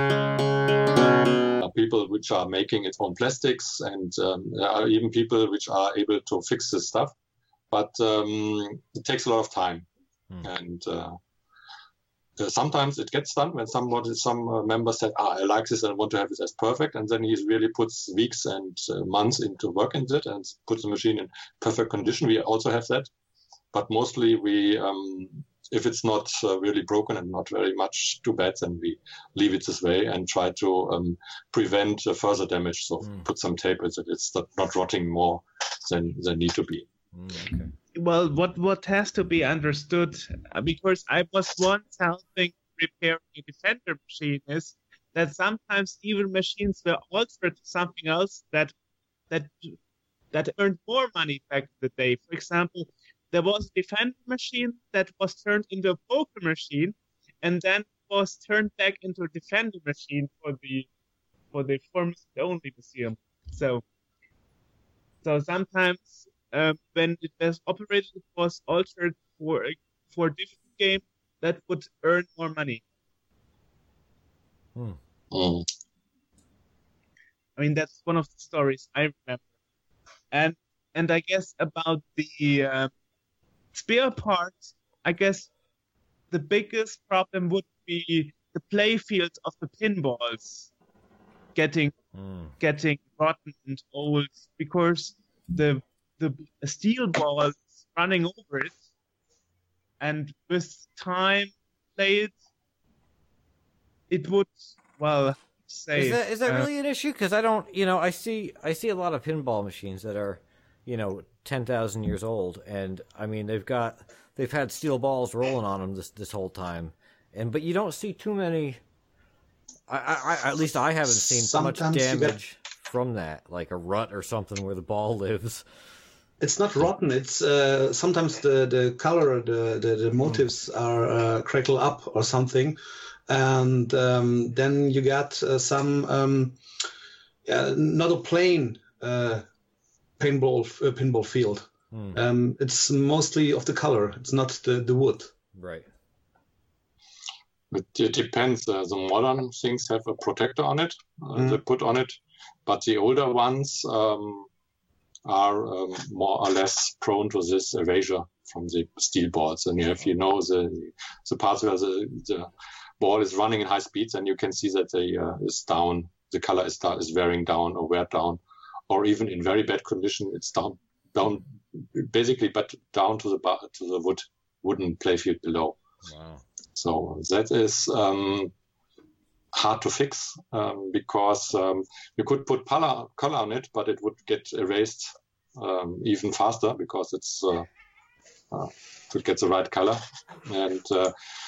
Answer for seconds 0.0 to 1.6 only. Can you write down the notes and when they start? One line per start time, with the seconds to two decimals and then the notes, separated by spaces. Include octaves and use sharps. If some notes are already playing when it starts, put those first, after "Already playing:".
Already playing: C#3
0.10 G#3
0.39 C#3
0.68 G#3
0.87 D4
0.96 B2 C#4
1.25 B2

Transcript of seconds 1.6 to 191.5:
are people which are making its own plastics, and um, there are even people which are able to fix this stuff. But um, it takes a lot of time, mm. and uh, sometimes it gets done when somebody, some uh, member said, ah, I like this and I want to have it as perfect. And then he really puts weeks and uh, months into work in it and puts the machine in perfect condition. We also have that. But mostly we, um, if it's not uh, really broken and not very much too bad, then we leave it this way and try to um, prevent further damage. So mm. put some tape so it's not, not rotting more than, than need to be. Mm, okay well, what what has to be understood, uh, because I was once helping repairing a Defender machine, is that sometimes even machines were altered to something else that that that earned more money back in the day. For example, there was a Defender machine that was turned into a poker machine, and then was turned back into a Defender machine for the for the Formula only museum. So so sometimes um, when it was operated, it was altered for for a different game that would earn more money. Hmm. Mm. I mean, that's one of the stories I remember, and and I guess about the uh, spare parts. I guess the biggest problem would be the play fields of the pinballs getting mm. getting rotten and old because the the steel ball running over it, and with time played, it would well say. Is that is that uh, really an issue? Because I don't, you know, I see I see a lot of pinball machines that are, you know, ten thousand years old, and I mean they've got they've had steel balls rolling on them this this whole time, and but you don't see too many. I, I at least I haven't seen so much damage from that, like a rut or something where the ball lives it's not rotten. It's uh, sometimes the the color, the the, the motifs are uh, crackle up or something, and um, then you get uh, some um, not a plain uh, pinball uh, pinball field. Hmm. Um, it's mostly of the color. It's not the the wood. Right. It, it depends. Uh, the modern things have a protector on it. Mm. They put on it, but the older ones. Um, are um, more or less prone to this erasure from the steel balls. And if you know the the parts where the, the ball is running in high speeds, and you can see that the uh, is down, the color is is wearing down or wear down, or even in very bad condition, it's down down basically, but down to the to the wood wooden playfield below. Wow. So that is. Um, hard to fix um, because um, you could put color, color on it, but it would get erased um, even faster because it's uh, uh, to get the right color. And uh,